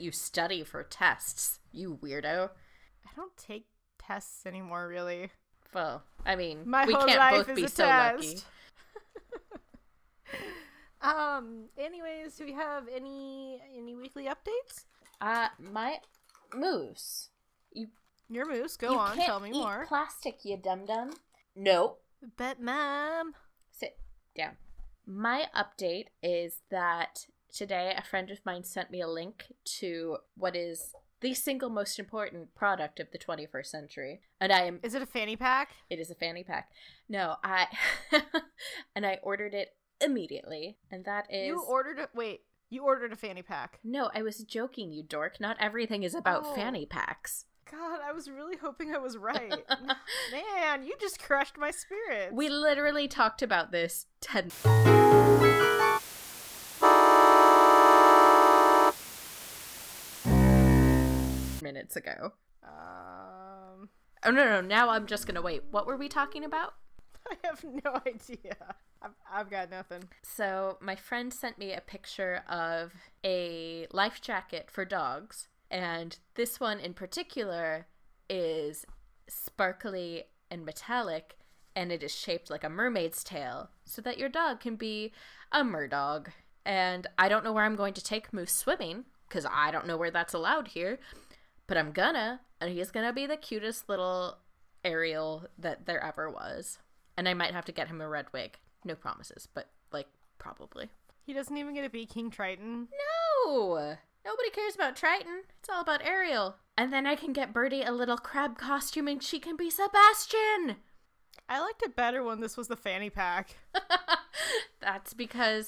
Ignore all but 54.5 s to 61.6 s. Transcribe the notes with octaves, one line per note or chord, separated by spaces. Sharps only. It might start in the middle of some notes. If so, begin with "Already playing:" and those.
A2 A#5
C4 E4 F#4 G#4 A#4
A#1
B5 E6 G#6 C#7
A#4 D6 F#6
A5 C#6 D6
D#4 E4 F#4 G#4 A4 D5
C2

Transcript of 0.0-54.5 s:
you study for tests. You weirdo. I don't take tests anymore, really. Well, I mean, My we whole can't life both is be a so lucky. test. Um, anyways, do we have any any weekly updates? Uh, my moose. You, Your moose, go you on, tell me more. plastic, you dum dum. No, Bet mom. sit down. My update is that today a friend of mine sent me a link to what is the single most important product of the 21st century, and I am Is it a fanny pack? It is a fanny pack. No, I and I ordered it immediately, and that is You ordered it. wait. You ordered a fanny pack. No, I was joking, you dork. Not everything is about Oh. fanny packs. God, I was really hoping I was right. Man, you just crushed my spirit. We literally talked about this 10